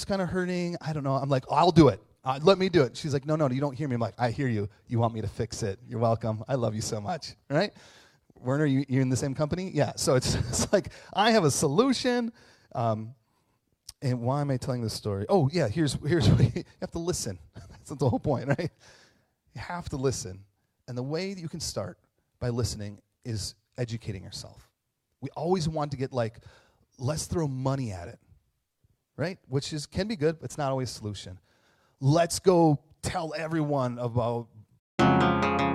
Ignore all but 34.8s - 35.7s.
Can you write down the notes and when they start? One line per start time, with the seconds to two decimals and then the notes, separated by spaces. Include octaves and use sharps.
34.99 F2 C#3 F#3 G#3
35.20 F3
35.42 C#3
35.59 C#3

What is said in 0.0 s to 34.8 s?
kind of hurting. I don't know. I'm like, I'll do it. Uh, let me do it. She's like, no, no, you don't hear me. I'm like, I hear you. You want me to fix it. You're welcome. I love you so much. Right? Werner, you, you're in the same company? Yeah. So it's, it's like, I have a solution. Um, and why am I telling this story? Oh, yeah, here's, here's what you, you have to listen. That's the whole point, right? You have to listen. And the way that you can start by listening is educating yourself. We always want to get like, let's throw money at it right? Which is can be good, but it's not always a solution. Let's go tell everyone about